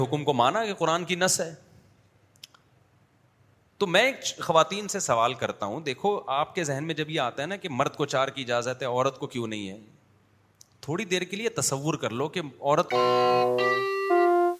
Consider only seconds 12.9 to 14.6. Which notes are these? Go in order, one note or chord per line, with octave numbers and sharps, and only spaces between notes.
B2 F#5 C6
G4
F4